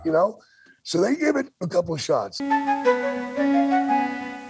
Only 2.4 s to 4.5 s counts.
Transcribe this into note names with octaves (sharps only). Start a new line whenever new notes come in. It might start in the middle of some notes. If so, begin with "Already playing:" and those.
Already playing: C#4
A5
G#5
B3 B4
C#5
C#4 D5
F5
F#5
B3 G#5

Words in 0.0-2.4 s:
you know. So they give it a couple of shots.